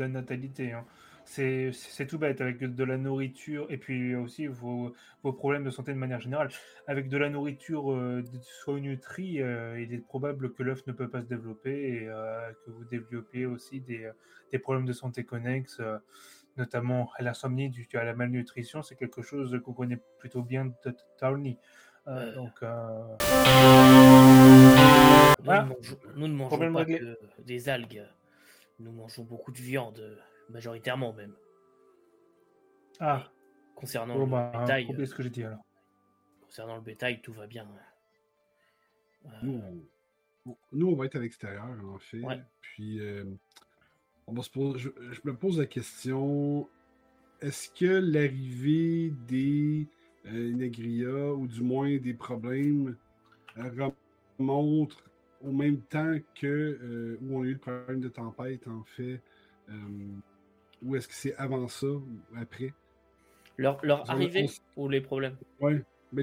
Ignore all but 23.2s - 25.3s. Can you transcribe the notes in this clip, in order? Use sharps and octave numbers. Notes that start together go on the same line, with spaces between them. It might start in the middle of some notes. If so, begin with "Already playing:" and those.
Already playing: D5
C4
C3 C4
G4
D5
C4
C4
G4
D5
C4
D3 C4
G4
D5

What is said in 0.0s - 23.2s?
natalité. hein. C'est tout bête avec de la nourriture et puis aussi vos, problèmes de santé de manière générale. Avec de la nourriture euh, soit nutrie, euh, il est probable que l'œuf ne peut pas se développer et euh, que vous développiez aussi des, problèmes de santé connexes, notamment à l'insomnie due à la malnutrition. C'est quelque chose qu'on connaît plutôt bien de Towny. Euh, Euh, donc, euh,